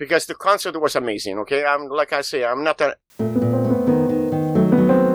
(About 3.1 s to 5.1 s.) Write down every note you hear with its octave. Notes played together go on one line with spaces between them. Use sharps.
A#2 A3
B3
A#2
C4
A3
B3
D#3 B3
D#3
D#3
F#3 A3
B3
F#3
C4